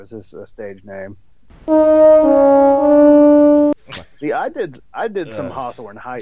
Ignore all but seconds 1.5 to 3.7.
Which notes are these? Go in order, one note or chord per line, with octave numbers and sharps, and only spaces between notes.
D#4
C#4
D4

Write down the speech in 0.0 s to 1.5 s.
Is his uh, stage name?